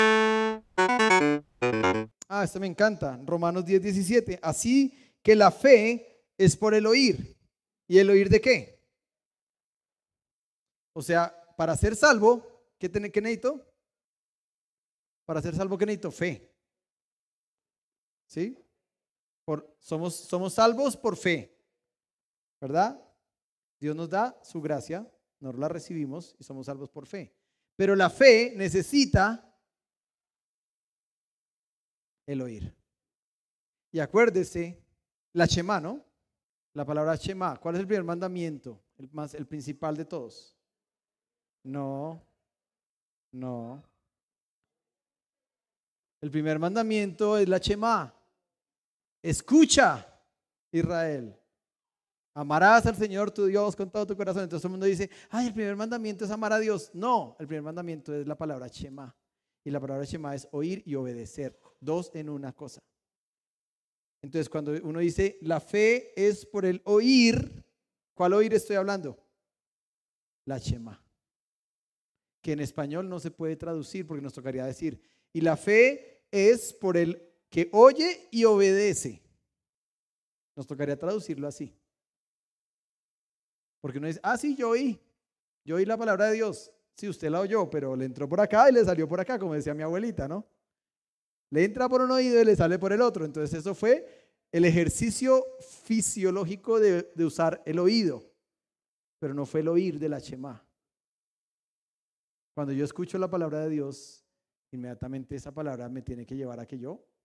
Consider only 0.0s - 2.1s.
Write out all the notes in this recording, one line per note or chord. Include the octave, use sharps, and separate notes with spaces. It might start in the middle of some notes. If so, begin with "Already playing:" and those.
Already playing: A3
F#3
B3
A3
F#3
D3
B2
A2
F#2
A2